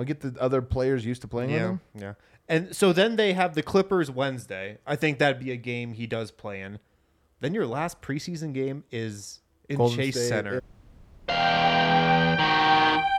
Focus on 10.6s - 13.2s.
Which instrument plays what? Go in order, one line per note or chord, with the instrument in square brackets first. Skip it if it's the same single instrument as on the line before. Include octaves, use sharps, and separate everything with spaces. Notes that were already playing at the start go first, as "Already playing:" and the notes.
[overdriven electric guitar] E2 F5 [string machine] G5
[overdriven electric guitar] D#3 F#4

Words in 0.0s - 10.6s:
Get the other players used to playing with him. Yeah. And so then they have the Clippers Wednesday. I think that'd be a game he does play in. Then your last preseason game is in Golden Chase State Center.